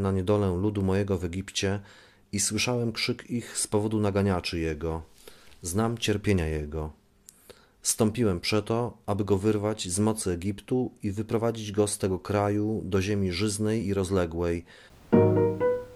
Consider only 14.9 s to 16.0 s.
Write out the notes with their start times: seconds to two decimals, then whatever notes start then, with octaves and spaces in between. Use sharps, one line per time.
15.12 G#2 D#3 F#3 A#4
15.36 A#4
15.60 B4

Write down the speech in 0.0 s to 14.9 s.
na niedolę ludu mojego w Egipcie i słyszałem krzyk ich z powodu naganiaczy jego. Znam cierpienia jego. Stąpiłem przeto, aby go wyrwać z mocy Egiptu i wyprowadzić go z tego kraju do ziemi żyznej i rozległej,